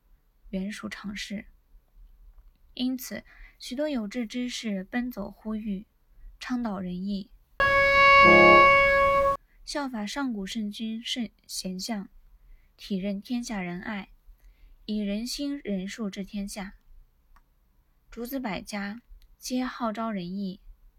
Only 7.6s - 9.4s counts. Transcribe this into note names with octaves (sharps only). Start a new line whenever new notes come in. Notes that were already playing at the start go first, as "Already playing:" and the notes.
Already playing: C#5
G#2 F3 G#3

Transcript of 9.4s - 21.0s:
效法上古圣君圣贤相，体认天下仁爱。以人心仁术治天下，诸子百家皆号召仁义，